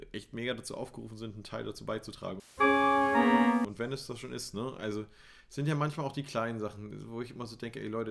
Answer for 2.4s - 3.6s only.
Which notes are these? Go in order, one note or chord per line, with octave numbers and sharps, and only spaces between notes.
C#4 G#4 D6
A#3 B3 A#5